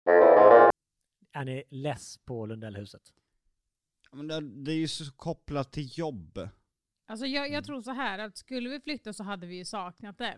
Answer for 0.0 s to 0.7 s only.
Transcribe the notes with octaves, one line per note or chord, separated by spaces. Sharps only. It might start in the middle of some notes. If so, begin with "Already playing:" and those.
F2
E2
G#2
A#2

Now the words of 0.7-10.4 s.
Är ni less på Lundellhuset? Men det, det är ju så kopplat till jobb. Alltså jag, Mm. jag tror så här att skulle vi flytta så hade vi ju saknat det.